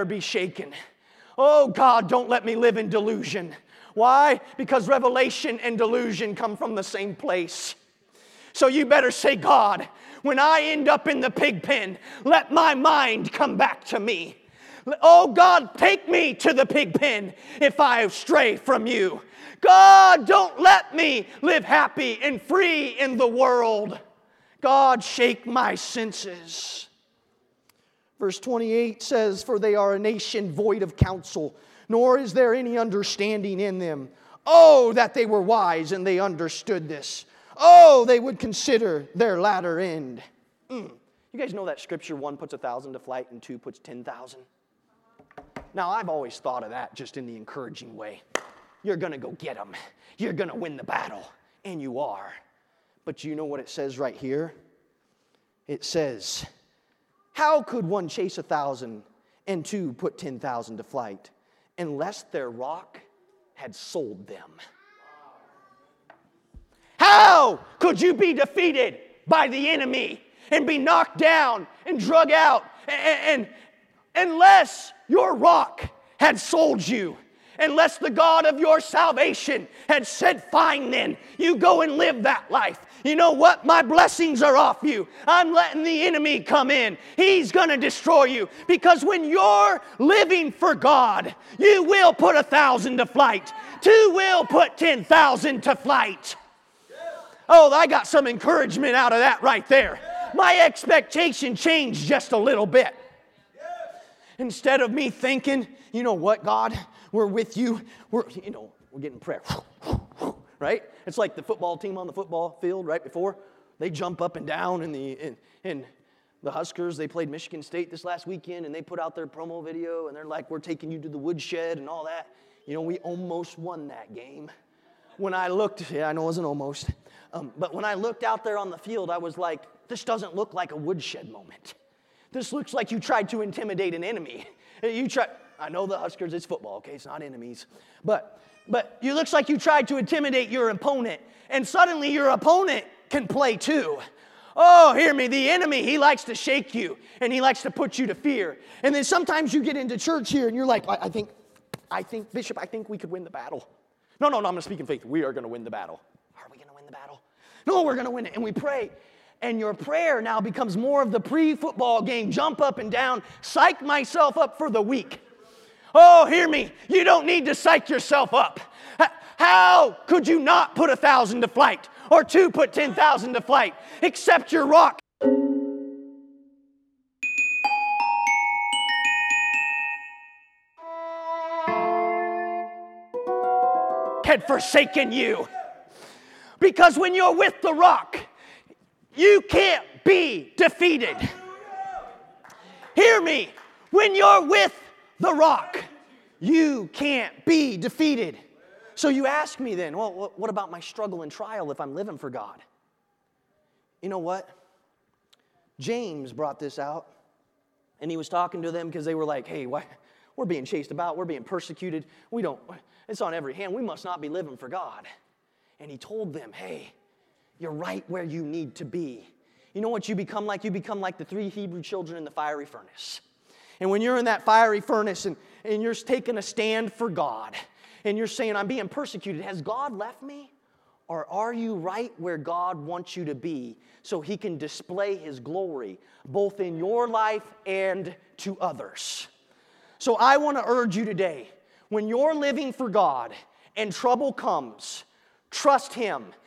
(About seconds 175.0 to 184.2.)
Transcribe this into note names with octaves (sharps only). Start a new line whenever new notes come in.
C4 C#4 G#4 C5 C#5
D#7
D#7
G#5
A#5
C#7
F#7
A#6
D#7
D#7
E7
E4
A3 F4
B4
F#4
F5
C5
E4
G4
E5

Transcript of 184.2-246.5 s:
had forsaken you? Because when you're with the rock, you can't be defeated. Hear me. When you're with the rock, you can't be defeated. So you ask me then, well, what about my struggle and trial if I'm living for God? You know what? James brought this out, and he was talking to them because they were like, hey, why? We're being chased about, we're being persecuted. We don't, it's on every hand. We must not be living for God. And he told them, hey, you're right where you need to be. You know what you become like? You become like the three Hebrew children in the fiery furnace. And when you're in that fiery furnace and, and you're taking a stand for God and you're saying, I'm being persecuted, has God left me? Or are you right where God wants you to be so He can display His glory both in your life and to others? So I want to urge you today when you're living for God and trouble comes, trust Him